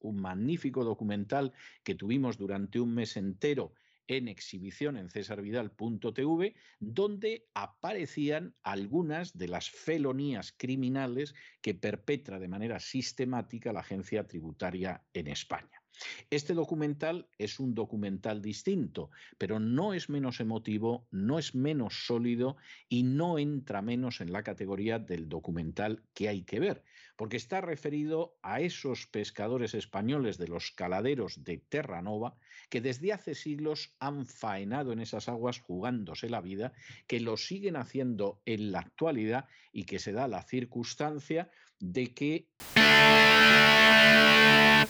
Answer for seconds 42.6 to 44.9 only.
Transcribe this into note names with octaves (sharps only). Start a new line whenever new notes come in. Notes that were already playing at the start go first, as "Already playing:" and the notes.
A3 D4